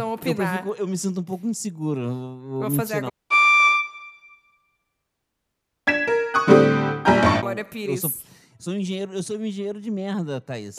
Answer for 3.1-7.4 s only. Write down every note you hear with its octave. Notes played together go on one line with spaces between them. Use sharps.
D6
D4 G#6 B6 E7
A#4
C#6 D#6 F#6
A2 D3 G3 A3 C4 G4
A#1 G3 G#5 A#5 G6
A1 G2 C#6